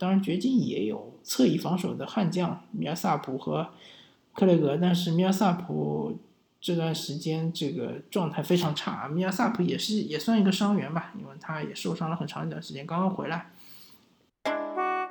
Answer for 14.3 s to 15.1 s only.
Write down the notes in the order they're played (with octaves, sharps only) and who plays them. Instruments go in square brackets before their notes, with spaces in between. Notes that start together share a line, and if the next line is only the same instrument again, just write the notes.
[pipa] G#3 D4 E4
[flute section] F#4 D6